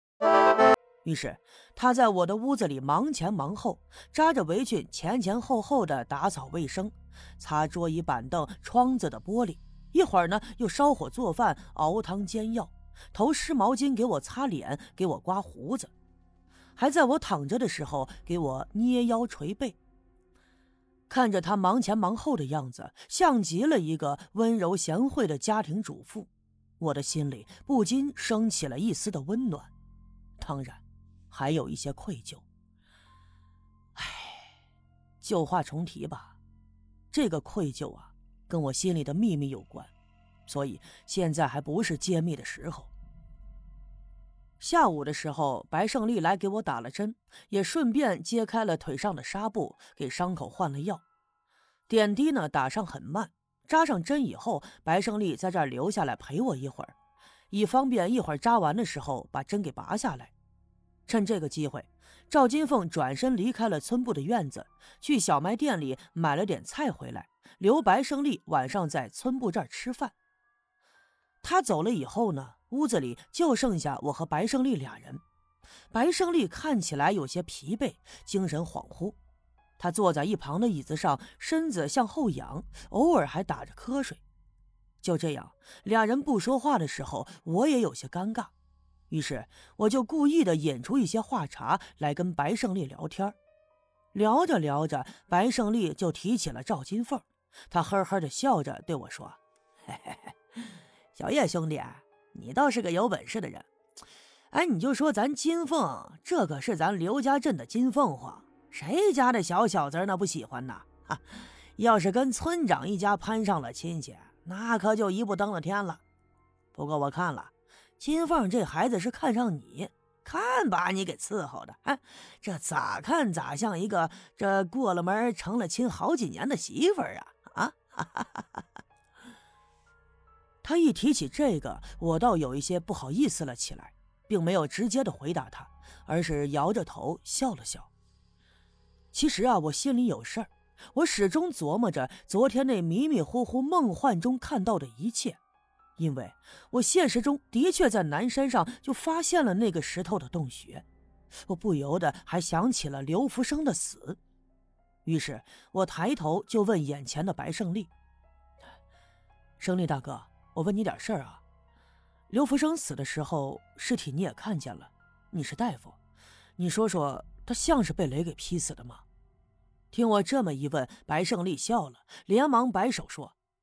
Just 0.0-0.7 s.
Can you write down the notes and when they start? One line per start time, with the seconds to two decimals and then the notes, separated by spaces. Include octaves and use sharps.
0.21 A3 E4 G4 D5
0.34 D5
0.46 C5
0.58 A3 C4 A4